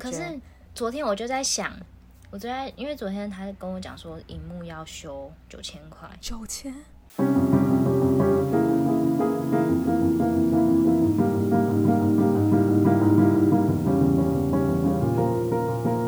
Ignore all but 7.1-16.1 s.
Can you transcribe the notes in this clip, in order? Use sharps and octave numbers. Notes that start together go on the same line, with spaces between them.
C3 G3 C#4 G4
F2
C3 G3 C#4 G4
F2
C3 G3 C#4 G4
F2
C3 G3 C#4 G4
C#3
E3 A#3 E4 G#4
C#3
E3 A#3 E4 G#4
C#3
E3 A#3 E4 G#4
C#3
E3 A#3 E4 G#4
F2
E3 A#3 E4
F2
E3 A#3 E4
F2
E3 A#3 E4
F2
E3 A#3 E4
G#2
G3 A#3
G#2
G3 A#3
G#2
G3 A#3
G#2
G3 A#3
G#2
G3 A#3 E4
G#2
G3 A#3 E4
G#2
G3 A#3 E4
G#2
G3 A#3 E4
E2
C#3 G3 C#4
E2
C#3 G3 C#4
E2
C#3 G3 C#4
E2
C#3 G3 C#4
A#2
F3 A#3 F4 A#4
A#2
F3 A#3 F4 A#4
A#2
F3 A#3 F4 A#4